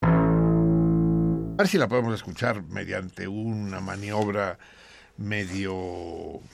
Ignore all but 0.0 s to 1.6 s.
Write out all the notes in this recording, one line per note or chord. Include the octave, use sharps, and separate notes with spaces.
A1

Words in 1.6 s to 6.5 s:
ver si la podemos escuchar mediante una maniobra medio